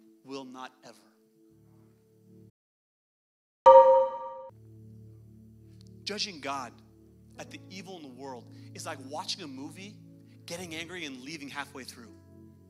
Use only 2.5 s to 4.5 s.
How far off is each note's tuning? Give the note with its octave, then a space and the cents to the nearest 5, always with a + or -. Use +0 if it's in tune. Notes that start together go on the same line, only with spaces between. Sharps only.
C5 +25 A#5 +0 D6 +0